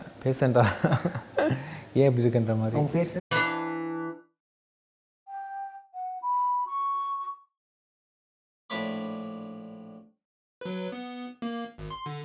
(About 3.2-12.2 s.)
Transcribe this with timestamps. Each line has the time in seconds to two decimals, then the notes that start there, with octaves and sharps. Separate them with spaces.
3.31 E3 D4
5.28 G5
5.94 F#5
6.22 B5
6.67 C#6
8.70 A#1 A2 D4 C#5 B5 D6
10.61 F#3 B4
10.92 B3
11.42 A#3
11.78 G#1
11.90 C6
12.06 D3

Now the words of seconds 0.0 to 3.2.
பேசண்டா ஏன் இப்படி இருக்குன்ற மாதிரி.